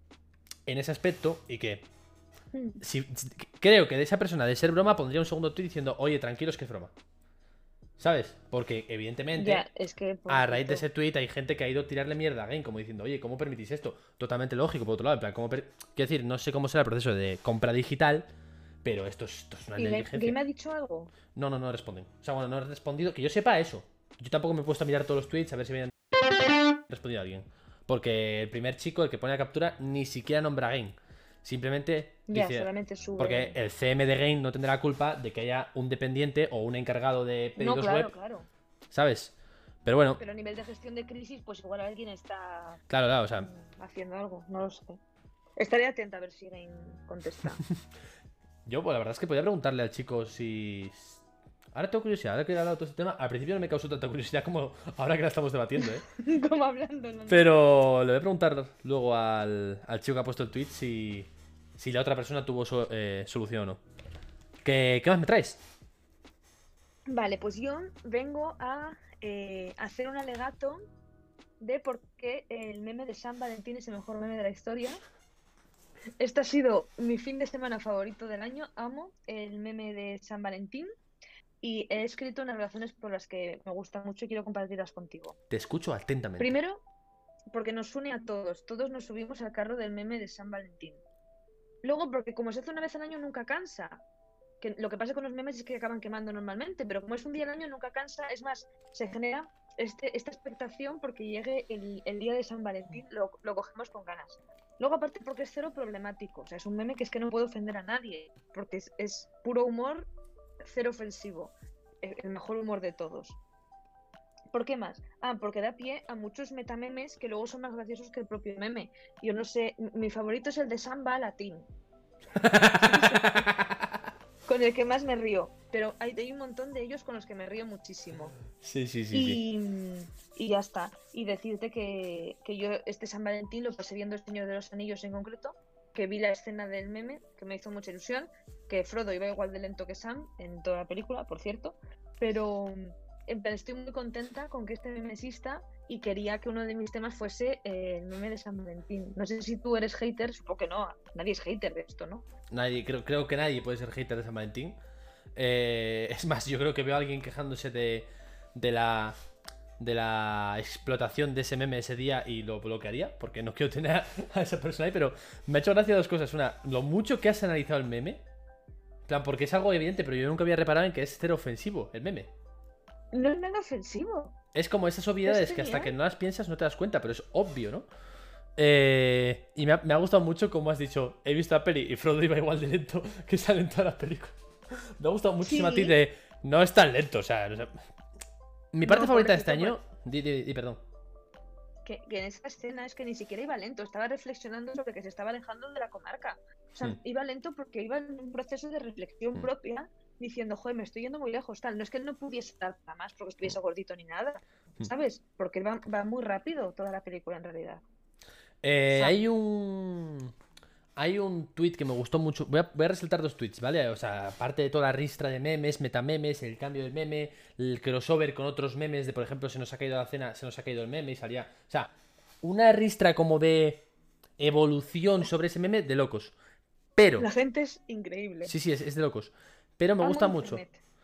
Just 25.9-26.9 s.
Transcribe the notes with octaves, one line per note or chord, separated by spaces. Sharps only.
C5
C4
G4
C4
D4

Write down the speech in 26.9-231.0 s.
respondido a alguien. Porque el primer chico, el que pone la captura, ni siquiera nombra a Game. Simplemente Ya, dice. solamente sube. Porque el CM de Game no tendrá la culpa de que haya un dependiente o un encargado de No, pedidos claro, web, claro. ¿Sabes? Pero bueno, Pero a nivel de gestión de crisis, pues igual alguien está claro, claro, o sea, mm, haciendo algo, no lo sé. Estaré atenta a ver si Game contesta. Yo, pues la verdad es que podía preguntarle al chico si. Ahora tengo curiosidad, ahora que he hablado de todo este tema. Al principio no me causó tanta curiosidad como ahora que la estamos debatiendo, ¿eh? Como hablando, ¿no? Pero le voy a preguntar luego al, al chico que ha puesto el tweet si, si la otra persona tuvo so- eh, solución o no. ¿Qué, ¿Qué más me traes? Vale, pues yo vengo a eh, hacer un alegato de por qué el meme de San Valentín es el mejor meme de la historia. Este ha sido mi fin de semana favorito del año. Amo el meme de San Valentín y he escrito unas razones por las que me gusta mucho y quiero compartirlas contigo. Te escucho atentamente. Primero, porque nos une a todos. Todos nos subimos al carro del meme de San Valentín. Luego, porque como se hace una vez al año, nunca cansa. Que lo que pasa con los memes es que acaban quemando normalmente, pero como es un día al año, nunca cansa. Es más, se genera este, esta expectación porque llegue el, el día de San Valentín, lo, lo cogemos con ganas. Luego, aparte, porque es cero problemático. O sea, es un meme que es que no puede ofender a nadie, porque es, es puro humor, cero ofensivo. El, el mejor humor de todos. ¿Por qué más? Ah, porque da pie a muchos metamemes que luego son más graciosos que el propio meme. Yo no sé, mi favorito es el de Samba Latín, con el que más me río. Pero hay, hay un montón de ellos con los que me río muchísimo. Sí, sí, sí. sí. Y, y ya está. Y decirte que, que yo este San Valentín lo pasé viendo El Señor de los Anillos en concreto, que vi la escena del meme, que me hizo mucha ilusión, que Frodo iba igual de lento que Sam en toda la película, por cierto, pero estoy muy contenta con que este meme exista y quería que uno de mis temas fuese eh, el meme de San Valentín. No sé si tú eres hater, supongo que no, nadie es hater de esto, ¿no? Nadie, creo, creo que nadie puede ser hater de San Valentín. Eh, es más, yo creo que veo a alguien quejándose de, de la de la explotación de ese meme ese día y lo bloquearía, porque no quiero tener a esa persona ahí, pero me ha hecho gracia dos cosas. Una, lo mucho que has analizado el meme. Plan, porque es algo evidente, pero yo nunca había reparado en que es cero ofensivo el meme. No es nada ofensivo. Es como esas obviedades Es que hasta que no las piensas no te das cuenta, pero es obvio, ¿no? Eh, y me ha, me ha gustado mucho como has dicho, he visto la peli y Frodo iba igual de lento que sale en todas las películas. Me ha gustado muchísimo a ti Sí. de, no es tan lento, o sea... o sea, mi parte No, favorita de este año... Di, di- di, perdón. que, que en esa escena es que ni siquiera iba lento, estaba reflexionando sobre que se estaba alejando de la comarca. O sea, Hmm. iba lento porque iba en un proceso de reflexión Hmm. propia, diciendo, joder, me estoy yendo muy lejos, tal. No es que él no pudiese dar para más porque estuviese gordito ni nada, Hmm. ¿sabes? Porque va, va muy rápido toda la película en realidad. Eh, hay un... Hay un tweet que me gustó mucho. Voy a, voy a resaltar dos tweets, ¿vale? O sea, aparte de toda la ristra de memes, metamemes, el cambio del meme, el crossover con otros memes de, por ejemplo, se nos ha caído la cena, se nos ha caído el meme y salía. O sea, una ristra como de evolución sobre ese meme de locos. Pero. La gente es increíble. Sí, sí, es, es de locos. Pero me Amo gusta mucho. Internet.